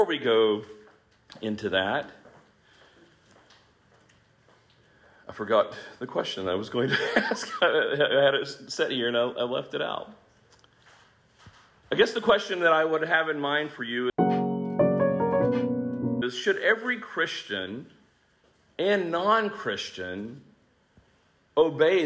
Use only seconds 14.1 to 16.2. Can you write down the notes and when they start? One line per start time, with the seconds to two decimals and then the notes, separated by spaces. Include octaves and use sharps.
14.18 C#3 F#3 A#3 F#5
14.79 C#3 F#3 A#3 D5
15.00 C#5
15.20 A#4
15.32 C#5
15.40 B2 A#3 C#4 B4
16.02 B2 A#3 C#4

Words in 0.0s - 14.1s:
we go into that, I forgot the question I was going to ask. I had it set here and I left it out. I guess the question that I would have in mind for you